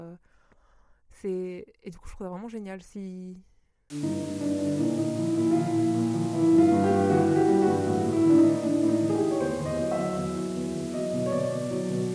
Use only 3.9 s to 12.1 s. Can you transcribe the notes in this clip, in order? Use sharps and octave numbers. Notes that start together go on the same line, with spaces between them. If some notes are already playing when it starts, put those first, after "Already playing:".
Already playing: D3
G2 D#4
G2
G2 D4
D3 D4
E4
A#2 D#4
A#2 D#4
F3 E4
A#2 E4
F4
F3 E4
A#2
A#2
F3
E3 E4
G2
F4
G2
G4
G2
E3 F#4
E3
G4
G3
F#4
G2
A2
A2
E4
E3 D4
D#4
E3
A2 D4
A2 E4
D#4
E3
G#4
G4
A2
C#5
E2 C5
E2
D#5
F#3
E5
F#3
E2
F#3
E2
E2
F#3 D#5
B2
C#5
B2 D5
B2
F#3
B2